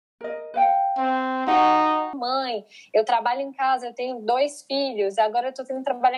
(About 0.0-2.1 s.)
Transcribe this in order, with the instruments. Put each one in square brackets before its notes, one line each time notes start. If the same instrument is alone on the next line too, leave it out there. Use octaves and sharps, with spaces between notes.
[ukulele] A#4 D#5
B4 F5 G5
[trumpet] C4
[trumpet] D#4 [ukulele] F#4 G4 F#5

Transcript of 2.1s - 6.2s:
mãe, eu trabalho em casa, eu tenho dois filhos, agora eu estou tendo que trabalhar